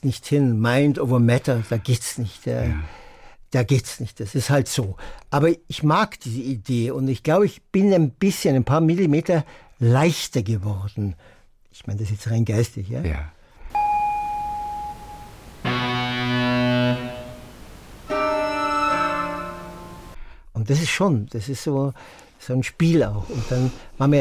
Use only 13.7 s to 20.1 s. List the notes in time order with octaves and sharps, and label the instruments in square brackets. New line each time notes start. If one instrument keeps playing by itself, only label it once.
[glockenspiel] G#5
[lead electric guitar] B2 F#4
[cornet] D4 [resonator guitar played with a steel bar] D#4 G4 [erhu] E6
[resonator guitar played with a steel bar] F3 D#4 C#5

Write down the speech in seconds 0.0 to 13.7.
nicht hin. Mind over Matter, da geht's nicht. Da, da geht's nicht. Das ist halt so. Aber ich mag diese Idee und ich glaube, ich bin ein bisschen, ein paar Millimeter leichter geworden. Ich meine, das ist jetzt rein geistig, ja. Ja.